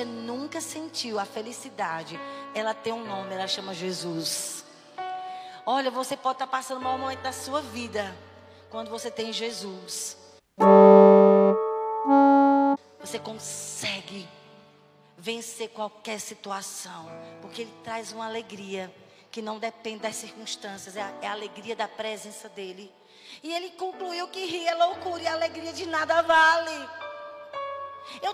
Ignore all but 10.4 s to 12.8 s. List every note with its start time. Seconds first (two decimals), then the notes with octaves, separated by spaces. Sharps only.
10.60 G3 A4 C#5 D#5
12.07 C#4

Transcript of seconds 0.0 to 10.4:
nunca sentiu a felicidade, ela tem um nome, ela chama Jesus. Olha, você pode estar passando um mau momento da sua vida. Quando você tem Jesus,